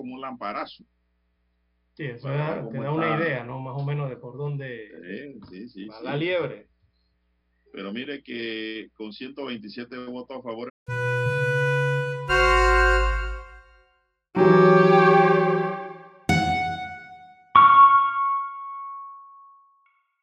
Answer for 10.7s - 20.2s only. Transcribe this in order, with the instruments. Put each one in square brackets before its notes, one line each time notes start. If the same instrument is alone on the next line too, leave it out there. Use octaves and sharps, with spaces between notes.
[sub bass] B2 [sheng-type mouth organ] B4
[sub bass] C#3
[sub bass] G#1 [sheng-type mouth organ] F#4 C5 F6
[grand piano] E3 F#3 [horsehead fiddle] G4 C#5
[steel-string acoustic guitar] F#5
[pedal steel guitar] C#6 F6